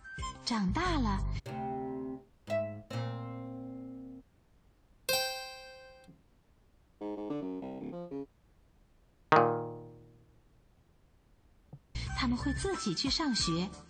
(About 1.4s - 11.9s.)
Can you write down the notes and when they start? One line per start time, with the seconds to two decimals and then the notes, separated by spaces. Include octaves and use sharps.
1.46 D2 C3
2.47 G#2 E5
2.90 A#2 C4
5.09 C5 G5
7.01 G#2
7.17 G#2
7.30 D3
7.42 F#2
7.61 C2
7.80 D1
7.92 F3
8.11 C#3
9.32 A#2 D#3